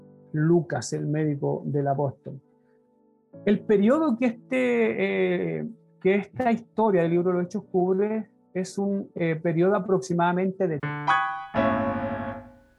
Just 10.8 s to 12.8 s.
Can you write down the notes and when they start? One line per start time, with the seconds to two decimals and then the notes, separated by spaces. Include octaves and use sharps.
10.83 D3
11.07 G5 B5 C#6 D#6 F#6 G#6
11.54 G1 D#2 A2 C#4 E5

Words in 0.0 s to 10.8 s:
Lucas, el médico del apóstol. El periodo que, este, eh, que esta historia del libro de los Hechos cubre es un eh, periodo aproximadamente de